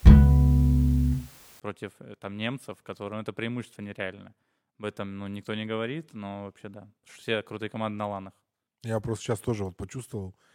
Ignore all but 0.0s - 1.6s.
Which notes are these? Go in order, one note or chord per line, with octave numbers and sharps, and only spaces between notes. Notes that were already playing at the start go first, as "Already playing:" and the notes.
C#2 B3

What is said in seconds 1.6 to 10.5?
Против э, там немцев, которым это преимущество нереальное. Об этом ну, никто не говорит, но вообще да. Все крутые команды на ланах. Я просто сейчас тоже вот почувствовал,